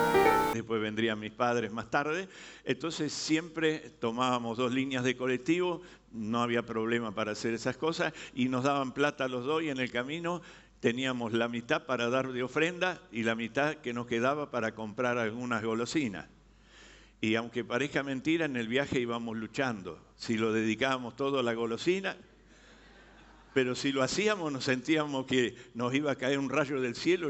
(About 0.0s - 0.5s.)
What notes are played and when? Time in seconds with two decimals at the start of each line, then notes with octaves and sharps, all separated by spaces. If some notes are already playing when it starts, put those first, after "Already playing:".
Already playing: G2 E3 A#3 A#4
0.14 G4
0.25 A4